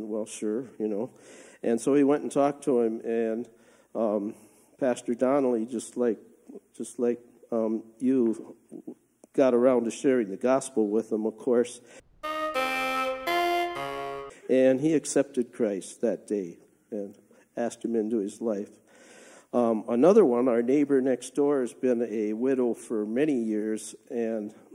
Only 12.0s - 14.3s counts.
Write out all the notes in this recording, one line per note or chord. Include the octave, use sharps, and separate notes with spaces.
D#4
C4
F4
C#3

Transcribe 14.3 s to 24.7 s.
and he accepted Christ that day and asked him into his life. Um, another one, our neighbor next door has been a widow for many years, and